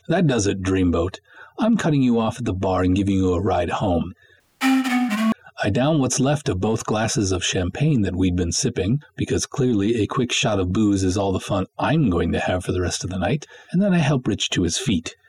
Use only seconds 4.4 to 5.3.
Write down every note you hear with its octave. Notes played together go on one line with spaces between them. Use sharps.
C4
C4
B3
G#3
A3